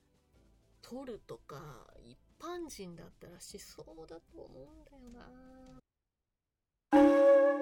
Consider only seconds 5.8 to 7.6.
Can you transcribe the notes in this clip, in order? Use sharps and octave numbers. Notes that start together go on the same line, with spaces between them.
D4 E4 C#5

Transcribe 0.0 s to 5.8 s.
取るとか一般人だったらしそうだと思うんだよな。